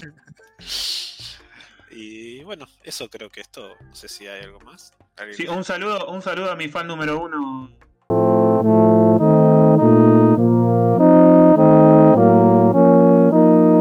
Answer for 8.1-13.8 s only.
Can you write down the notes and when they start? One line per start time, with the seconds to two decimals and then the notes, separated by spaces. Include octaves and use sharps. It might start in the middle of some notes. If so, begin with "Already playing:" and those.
Already playing: A2 F3 A3 C4
8.60 A2 F3 A3
9.19 D#3 A3 C4 D#4
9.78 A#2 A3 D#4
10.37 A#2 F3 A#3
10.97 F3 C4 D#4
11.55 D#3 A3 C4 D#4
12.14 A2 F#3 A#3
12.73 F3 A#3 C#4
13.32 F3 A#3 D#4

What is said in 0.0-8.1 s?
Y bueno, eso creo que es todo. No sé si hay algo más. ¿Alguien- Sí, un saludo, un saludo a mi fan número uno,